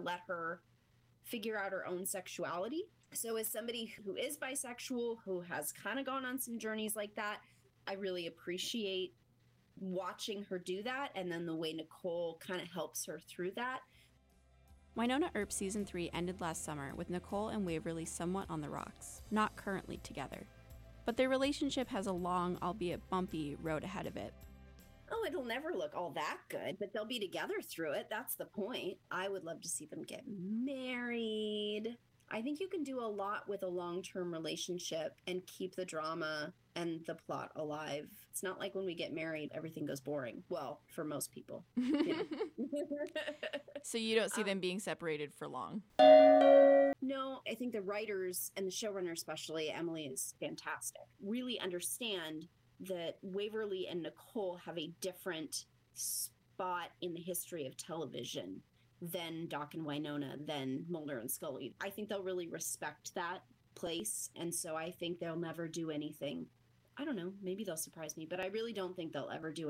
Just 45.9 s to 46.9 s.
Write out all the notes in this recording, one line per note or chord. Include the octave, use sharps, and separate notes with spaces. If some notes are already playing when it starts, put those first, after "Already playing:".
C#4 D#5 F#5
C#4
C#4 C#5 F5
C#4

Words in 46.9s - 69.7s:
No, I think the writers and the showrunner, especially Emily, is fantastic. Really understand that Waverly and Nicole have a different spot in the history of television than Doc and Wynonna, than Mulder and Scully. I think they'll really respect that place. And so I think they'll never do anything. I don't know, maybe they'll surprise me, but I really don't think they'll ever do